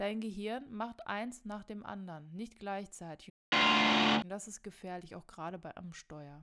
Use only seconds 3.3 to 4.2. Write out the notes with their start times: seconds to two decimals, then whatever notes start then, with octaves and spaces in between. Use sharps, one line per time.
3.53 D2 F4